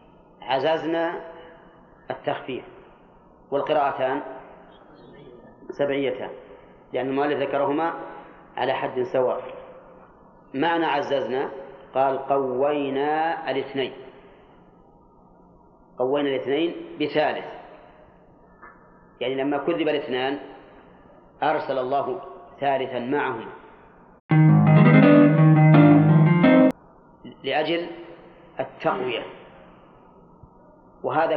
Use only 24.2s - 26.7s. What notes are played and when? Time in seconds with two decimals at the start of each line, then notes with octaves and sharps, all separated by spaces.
24.31 D#3
24.49 G#2
24.67 D#3
24.76 F3 G#3
24.85 D#3 G3 B3
24.93 G#3 C4
25.02 D#3 B3 D4
25.20 D#3
25.38 D#3
25.56 D#3
25.73 G#2 D4 F4
25.91 D#3
26.09 F3
26.26 F3
26.43 G2 C4 D#4